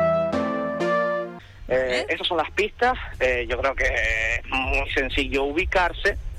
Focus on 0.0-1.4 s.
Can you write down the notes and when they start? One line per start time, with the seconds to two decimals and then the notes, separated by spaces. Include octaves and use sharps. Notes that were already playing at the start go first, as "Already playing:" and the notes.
Already playing: E2 E3 G3 E5
0.32 F2 E3 A3 C4 D5
0.80 F3 A#3 F4 D5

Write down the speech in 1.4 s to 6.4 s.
Eh, esas son las pistas. Eh, yo creo que es muy sencillo ubicarse.